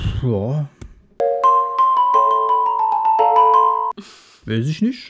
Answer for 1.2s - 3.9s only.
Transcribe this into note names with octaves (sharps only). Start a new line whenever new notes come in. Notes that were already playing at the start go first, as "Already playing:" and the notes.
Already playing: A#4 C#5 F5
C6
C6
B5
A4 C#5 E5 G5 C6
C6
B5
A#5
A5
G#5
A5
A4 D5 F5 A#5
B5
C6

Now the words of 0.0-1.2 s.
ja,